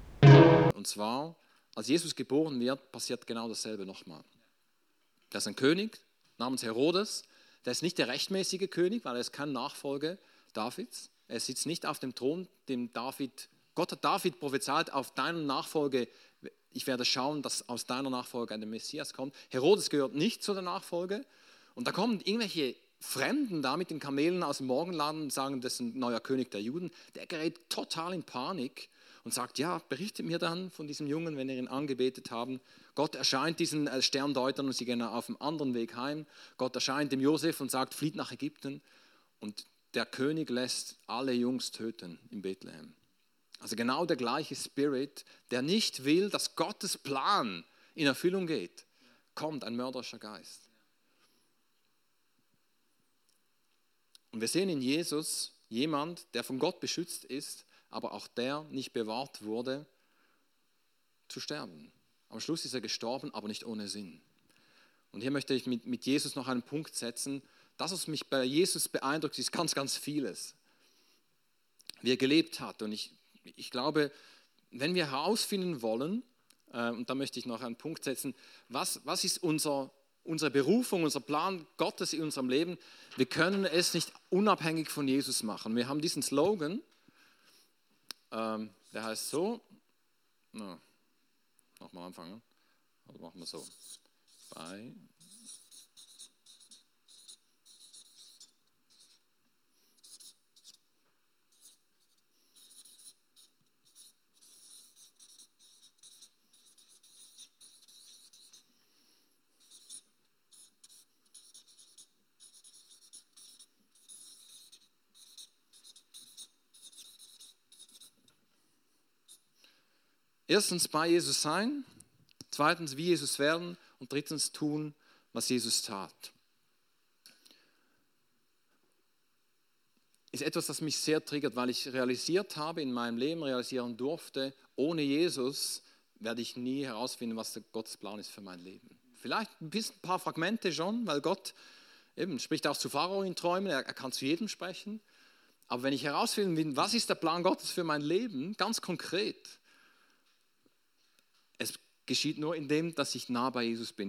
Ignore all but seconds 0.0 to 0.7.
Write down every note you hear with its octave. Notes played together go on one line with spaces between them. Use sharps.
C#3 E3 D#4 E4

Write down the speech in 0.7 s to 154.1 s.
Und zwar, als Jesus geboren wird, passiert genau dasselbe nochmal. Da ist ein König namens Herodes, der ist nicht der rechtmäßige König, weil er ist kein Nachfolger Davids. Er sitzt nicht auf dem Thron, dem David, Gott hat David prophezeit, auf deinen Nachfolge, ich werde schauen, dass aus deiner Nachfolge ein Messias kommt. Herodes gehört nicht zu der Nachfolge. Und da kommen irgendwelche Fremden da mit den Kamelen aus dem Morgenland und sagen, das ist ein neuer König der Juden, der gerät total in Panik und sagt, ja, berichtet mir dann von diesem Jungen, wenn ihr ihn angebetet haben. Gott erscheint diesen äh, Sterndeutern und sie gehen auf einem anderen Weg heim. Gott erscheint dem Josef und sagt, flieht nach Ägypten. Und der König lässt alle Jungs töten in Bethlehem. Also genau der gleiche Spirit, der nicht will, dass Gottes Plan in Erfüllung geht, kommt ein mörderischer Geist. Und wir sehen in Jesus jemand, der von Gott beschützt ist, aber auch der nicht bewahrt wurde, zu sterben. Am Schluss ist er gestorben, aber nicht ohne Sinn. Und hier möchte ich mit, mit Jesus noch einen Punkt setzen. Das, was mich bei Jesus beeindruckt, ist ganz, ganz vieles. Wie er gelebt hat. Und ich, ich glaube, wenn wir herausfinden wollen, äh, und da möchte ich noch einen Punkt setzen, was, was ist unser unsere Berufung, unser Plan Gottes in unserem Leben, wir können es nicht unabhängig von Jesus machen. Wir haben diesen Slogan, ähm, der heißt so, no, nochmal anfangen, also machen wir so, bei Erstens bei Jesus sein, zweitens wie Jesus werden und drittens tun, was Jesus tat. Ist etwas, das mich sehr triggert, weil ich realisiert habe, in meinem Leben realisieren durfte, ohne Jesus werde ich nie herausfinden, was der Gottes Plan ist für mein Leben. Vielleicht ein, paar Fragmente schon, weil Gott eben spricht auch zu Pharao in Träumen, er, er kann zu jedem sprechen. Aber wenn ich herausfinden will, was ist der Plan Gottes für mein Leben, ganz konkret, es geschieht nur in dem, dass ich nah bei Jesus bin.